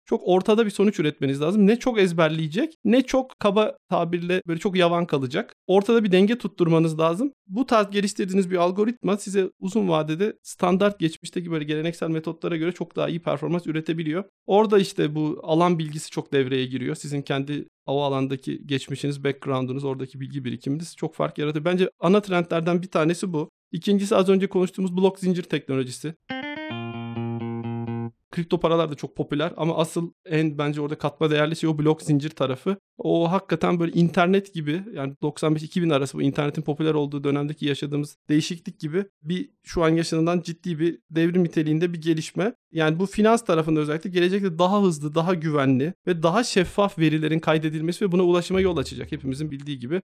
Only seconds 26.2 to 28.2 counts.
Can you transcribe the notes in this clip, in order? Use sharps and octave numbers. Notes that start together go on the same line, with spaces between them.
C4
D4
D#4
A#2 F4
A#2
A#2
A#2
A#2
A#2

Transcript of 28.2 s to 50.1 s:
Kripto paralar da çok popüler ama asıl en bence orada katma değerli şey o blok zincir tarafı. O hakikaten böyle internet gibi yani 95-2000 arası bu internetin popüler olduğu dönemdeki yaşadığımız değişiklik gibi bir şu an yaşanılan ciddi bir devrim niteliğinde bir gelişme. Yani bu finans tarafında özellikle gelecekte daha hızlı, daha güvenli ve daha şeffaf verilerin kaydedilmesi ve buna ulaşıma yol açacak hepimizin bildiği gibi.